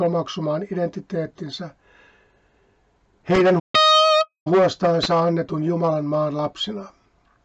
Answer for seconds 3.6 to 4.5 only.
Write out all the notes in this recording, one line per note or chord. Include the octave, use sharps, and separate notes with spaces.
D#5